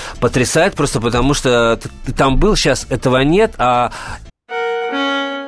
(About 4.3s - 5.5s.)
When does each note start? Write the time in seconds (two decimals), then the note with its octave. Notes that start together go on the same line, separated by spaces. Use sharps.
4.50 A#4 F#5
4.91 C#4